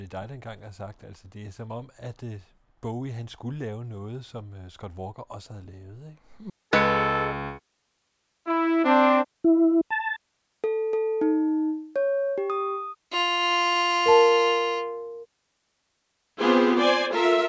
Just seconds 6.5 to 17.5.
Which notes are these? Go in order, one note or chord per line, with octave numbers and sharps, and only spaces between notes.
C#2 G#3 A4 B4 C#7
E4
C4 D4
E4
A5
A4
A4
D#4
C#5
G4
D#6
F4
A#4 A5
B3 C4 F4 G4 G#4 C5
C5 D5 G#5
F4 A4 A#4 E5